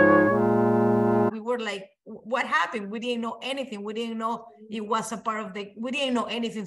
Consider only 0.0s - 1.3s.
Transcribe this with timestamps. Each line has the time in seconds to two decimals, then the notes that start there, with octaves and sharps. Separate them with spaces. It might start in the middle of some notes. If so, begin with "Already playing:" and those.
Already playing: G#2 F3 C#5
0.26 A#2 G#3